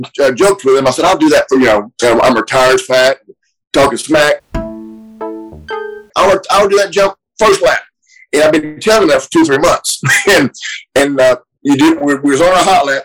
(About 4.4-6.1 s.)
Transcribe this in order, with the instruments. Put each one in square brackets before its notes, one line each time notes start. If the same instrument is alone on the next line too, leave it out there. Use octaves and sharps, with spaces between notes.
[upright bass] A3 [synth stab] E4
[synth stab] E4 A4
D#2
G#4 A4 G6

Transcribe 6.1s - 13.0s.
I'll, I'll do that jump first lap. And I've been telling him that for two, three months. and and uh, you did, we, we was on a hot lap.